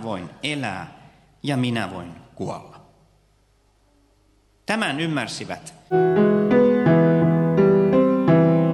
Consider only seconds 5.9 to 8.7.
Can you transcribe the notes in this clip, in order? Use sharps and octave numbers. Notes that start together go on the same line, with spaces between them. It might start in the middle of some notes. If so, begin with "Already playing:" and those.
Already playing: E3 F#4
G#3
B3
E3
E3
G3
C4
E3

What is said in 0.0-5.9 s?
voin elää ja minä voin kuolla. Tämän ymmärsivät